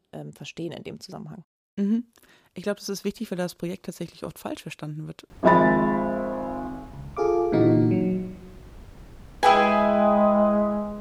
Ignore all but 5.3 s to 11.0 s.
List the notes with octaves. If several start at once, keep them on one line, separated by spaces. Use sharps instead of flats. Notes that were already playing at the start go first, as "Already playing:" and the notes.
G#1 F3 G#3 E5 B5 A6
C#2
F4 G#4 A4 F5 D6
A#2 D3 E3 D#4 F#4
F#3
G#3 E4 G#4 B4 G5 G#5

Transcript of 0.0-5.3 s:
ähm, verstehen in dem Zusammenhang. Mhm. Ich glaube, das ist wichtig, weil das Projekt tatsächlich oft falsch verstanden wird.